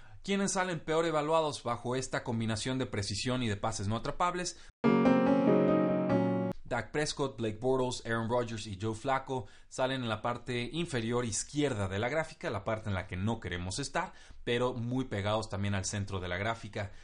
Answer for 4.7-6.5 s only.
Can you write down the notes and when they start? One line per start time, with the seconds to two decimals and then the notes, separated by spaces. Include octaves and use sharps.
4.84 C#3 F#3 A#3
5.05 C4
5.26 C#4
5.47 C#3 F#3 D#4
5.68 D#4
5.88 D#4
6.09 A#2 F#3 C#4